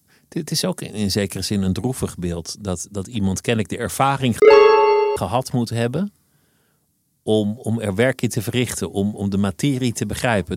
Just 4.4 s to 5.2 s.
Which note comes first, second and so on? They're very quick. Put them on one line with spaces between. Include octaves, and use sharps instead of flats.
G#4 A4 C#5 A5 C#6